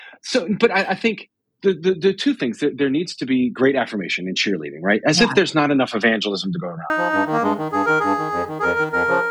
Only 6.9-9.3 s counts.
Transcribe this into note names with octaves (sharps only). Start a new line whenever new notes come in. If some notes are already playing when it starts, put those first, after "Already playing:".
Already playing: D#4
F3
G2
D#3
A#3
G2 G#3
D#3
G2 G#4
D#3 A#4
G2 G#4
D#3
F2
D#3
G#4
F2 A#4
D#3
F2 A#4
C#3 F3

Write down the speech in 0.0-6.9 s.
So, but I, I think the, the, the, two things there, there, needs to be great affirmation and cheerleading, right? As yeah. if there's not enough evangelism to go around.